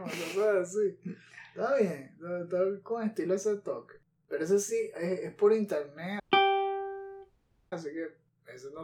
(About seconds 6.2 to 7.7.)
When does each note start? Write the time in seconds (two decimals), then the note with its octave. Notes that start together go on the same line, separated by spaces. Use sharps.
6.33 G4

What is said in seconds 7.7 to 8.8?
así que eso no